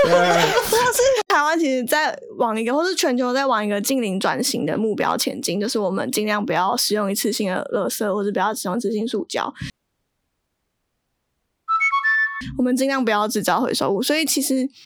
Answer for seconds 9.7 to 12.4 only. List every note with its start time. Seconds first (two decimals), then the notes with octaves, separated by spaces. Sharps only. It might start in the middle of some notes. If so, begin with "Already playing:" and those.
11.69 E6
11.80 C#7
11.92 C#6
12.04 A6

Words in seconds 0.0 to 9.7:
或是台湾其实在往一个，或是全球在往一个近零转型的目标前进，就是我们尽量不要使用一次性的垃圾，或者不要使用一次性塑胶，